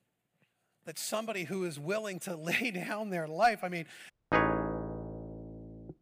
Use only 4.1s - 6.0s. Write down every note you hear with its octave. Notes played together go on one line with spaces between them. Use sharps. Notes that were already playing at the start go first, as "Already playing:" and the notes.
A1 D#4 G#4 B4 C#5